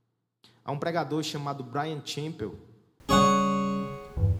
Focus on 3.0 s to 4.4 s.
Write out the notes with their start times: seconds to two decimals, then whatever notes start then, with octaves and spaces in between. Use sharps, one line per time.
3.09 C#3 G3 C#4 G#4 C#5 F#5
4.17 E2 G2